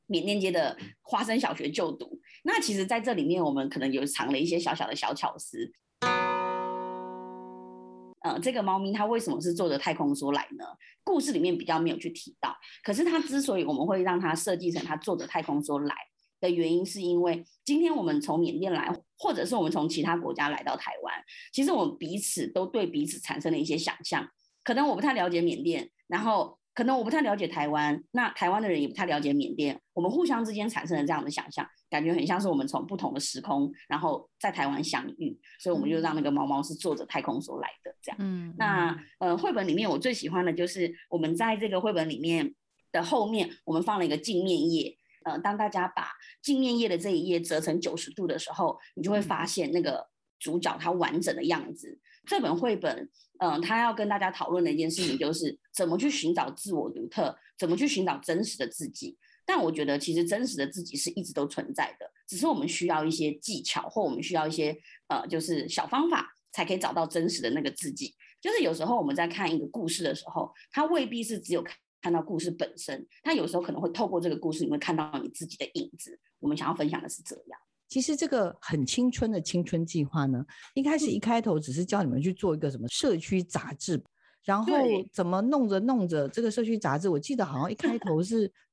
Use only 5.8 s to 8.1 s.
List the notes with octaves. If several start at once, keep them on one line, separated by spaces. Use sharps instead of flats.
F#3 B3